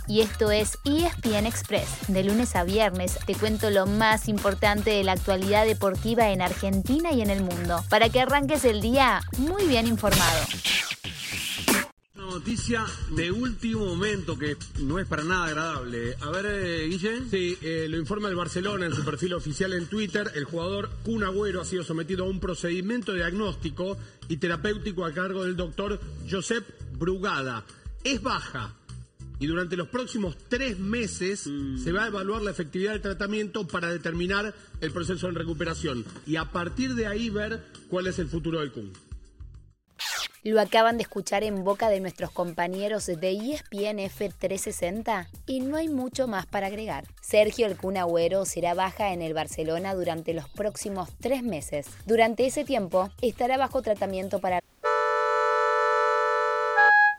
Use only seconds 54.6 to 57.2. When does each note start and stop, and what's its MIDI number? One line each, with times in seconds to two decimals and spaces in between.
54.84 56.88 69
54.84 56.88 71
54.84 56.88 74
56.77 57.07 80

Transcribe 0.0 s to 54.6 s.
y esto es ESPN Express. De lunes a viernes te cuento lo más importante de la actualidad deportiva en Argentina y en el mundo, para que arranques el día muy bien informado. Noticia de último momento que no es para nada agradable. A ver, eh, Guille. Sí, eh, lo informa el Barcelona en su perfil oficial en Twitter. El jugador Kun Agüero ha sido sometido a un procedimiento diagnóstico y terapéutico a cargo del doctor Josep Brugada. Es baja y durante los próximos tres meses Mm. se va a evaluar la efectividad del tratamiento para determinar el proceso de recuperación y a partir de ahí ver cuál es el futuro del Kun. Lo acaban de escuchar en boca de nuestros compañeros de ESPN F360 y no hay mucho más para agregar. Sergio El será baja en el Barcelona durante los próximos tres meses. Durante ese tiempo estará bajo tratamiento para